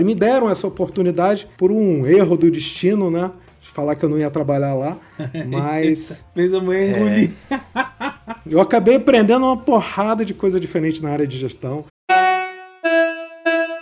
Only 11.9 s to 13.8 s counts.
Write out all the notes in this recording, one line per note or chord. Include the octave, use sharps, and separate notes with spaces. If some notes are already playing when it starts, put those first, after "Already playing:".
F#4
E4
E4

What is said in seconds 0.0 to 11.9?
Me deram essa oportunidade por um erro do destino, né? Falar que eu não ia trabalhar lá, mas. Fez a mãe engolir. É. Eu acabei aprendendo uma porrada de coisa diferente na área de gestão.